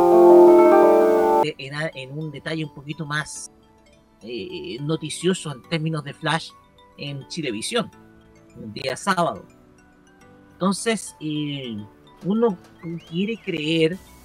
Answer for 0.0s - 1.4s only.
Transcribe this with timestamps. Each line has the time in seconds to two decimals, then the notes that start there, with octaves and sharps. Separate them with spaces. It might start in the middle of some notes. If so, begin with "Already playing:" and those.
Already playing: F3 F4 G4
0.12 A3
0.30 D#4
0.47 D#4 A4
0.58 A4
0.65 D#4
0.71 G4
0.82 G3
1.01 D4
1.18 D4